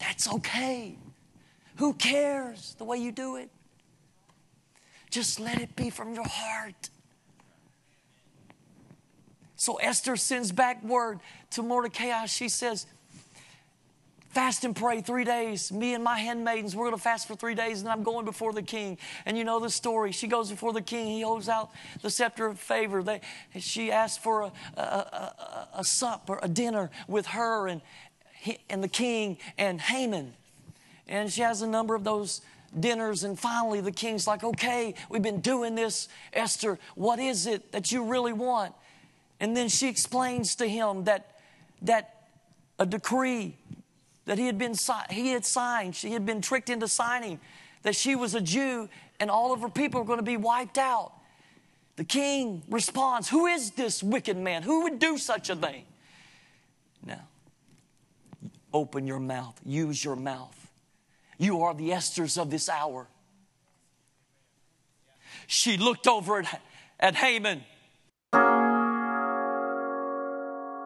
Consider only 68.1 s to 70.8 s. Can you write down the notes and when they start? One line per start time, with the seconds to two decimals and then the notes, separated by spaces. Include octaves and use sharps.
68.33 A#3 C#4 F#4 G#4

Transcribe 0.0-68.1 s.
That's okay. Who cares the way you do it? Just let it be from your heart. So Esther sends back word to Mordecai. She says, fast and pray three days. Me and my handmaidens, we're going to fast for three days, and I'm going before the king. And you know the story. She goes before the king. He holds out the scepter of favor. They, she asks for a, a, a, a supper, a dinner with her and, and the king and Haman. And she has a number of those dinners. And finally, the king's like, okay, we've been doing this. Esther, what is it that you really want? And then she explains to him that, that a decree that he had been he had signed, she had been tricked into signing, that she was a Jew and all of her people are going to be wiped out. The king responds, Who is this wicked man? Who would do such a thing? Now, open your mouth, use your mouth. You are the Esthers of this hour. She looked over at, at Haman.